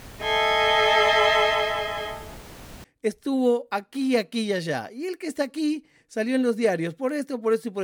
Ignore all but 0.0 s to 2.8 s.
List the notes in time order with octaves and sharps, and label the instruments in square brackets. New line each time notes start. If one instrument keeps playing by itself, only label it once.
[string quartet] A4 D#5 E5 G#5 C6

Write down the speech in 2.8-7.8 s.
estuvo aquí, aquí y allá. Y el que está aquí salió en los diarios por esto, por esto y por